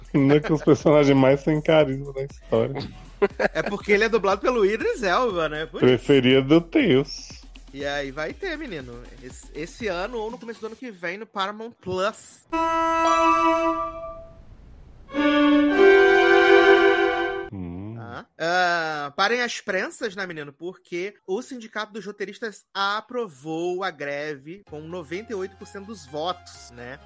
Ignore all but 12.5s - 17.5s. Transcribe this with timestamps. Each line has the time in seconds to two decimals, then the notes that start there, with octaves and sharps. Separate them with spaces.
12.53 E4
13.05 E5 D6
15.12 D4 C#5
15.72 F4 G4 B4 F#5 G5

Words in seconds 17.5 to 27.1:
Hum. Tá? Ah, parem as prensas, né, menino? Porque o Sindicato dos Roteiristas aprovou a greve com 98% dos votos, né?